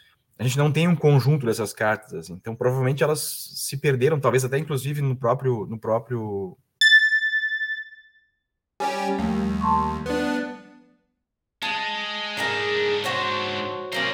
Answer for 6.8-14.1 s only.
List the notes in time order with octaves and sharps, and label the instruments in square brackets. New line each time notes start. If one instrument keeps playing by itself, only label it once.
[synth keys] A6
[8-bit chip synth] G3 C#4 G4 [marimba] G#5
[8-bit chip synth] D#2 [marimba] F3 G3 A3
[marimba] A5 C6 C#6
[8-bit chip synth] B3 D4
[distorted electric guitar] G#3 [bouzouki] A5
[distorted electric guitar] G#2 D4 [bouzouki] D#4 G#4 A#4
[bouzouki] F#4 C5 C#5
[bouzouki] F#3 A#3 C#4 [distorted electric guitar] C5 D5